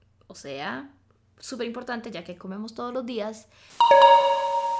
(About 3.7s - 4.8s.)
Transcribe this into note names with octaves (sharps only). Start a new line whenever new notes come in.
A#5
C#5
A#5